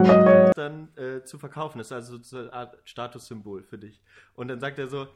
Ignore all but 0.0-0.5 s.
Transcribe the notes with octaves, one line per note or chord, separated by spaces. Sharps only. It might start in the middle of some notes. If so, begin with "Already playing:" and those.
Already playing: G#2 F#3 F#5
D#5
C#5